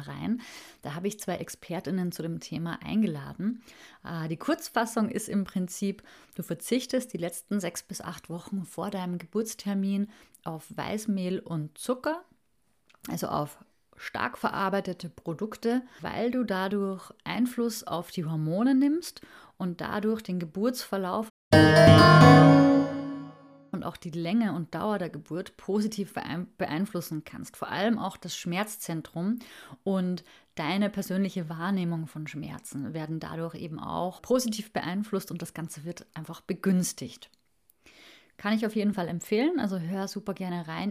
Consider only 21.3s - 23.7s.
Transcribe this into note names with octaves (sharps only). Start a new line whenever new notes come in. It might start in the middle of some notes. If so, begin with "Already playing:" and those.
D#3 D#4
E4
D#3
F4
B3 C#4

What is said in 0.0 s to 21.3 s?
rein. Da habe ich zwei Expertinnen zu dem Thema eingeladen. Äh, die Kurzfassung ist im Prinzip, du verzichtest die letzten sechs bis acht Wochen vor deinem Geburtstermin auf Weißmehl und Zucker also auf stark verarbeitete Produkte, weil du dadurch Einfluss auf die Hormone nimmst und dadurch den Geburtsverlauf